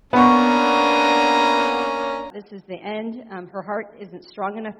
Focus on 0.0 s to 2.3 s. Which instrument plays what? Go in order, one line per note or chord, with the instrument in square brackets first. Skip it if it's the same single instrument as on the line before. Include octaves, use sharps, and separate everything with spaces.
[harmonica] A#3 C#4 [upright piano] B3 C#6 [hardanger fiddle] D4 A#5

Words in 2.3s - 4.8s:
this is the end. Um, her heart isn't strong enough